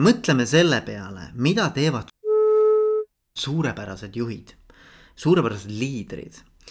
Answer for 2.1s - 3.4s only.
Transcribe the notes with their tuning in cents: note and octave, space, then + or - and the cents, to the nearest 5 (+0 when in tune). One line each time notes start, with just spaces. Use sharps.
A4 -40